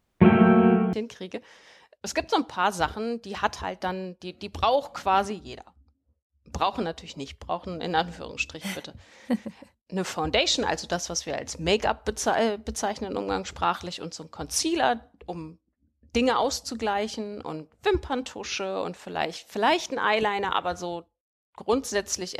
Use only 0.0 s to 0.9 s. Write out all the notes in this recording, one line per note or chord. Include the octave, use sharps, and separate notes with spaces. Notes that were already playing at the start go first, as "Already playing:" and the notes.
F#3 A3 A#3 E5 G5